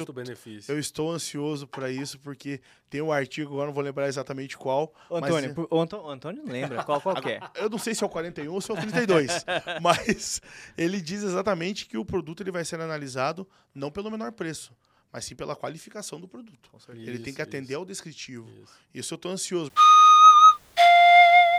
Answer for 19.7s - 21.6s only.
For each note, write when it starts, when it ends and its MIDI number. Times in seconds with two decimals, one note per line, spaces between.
19.77 20.50 87
20.78 21.56 77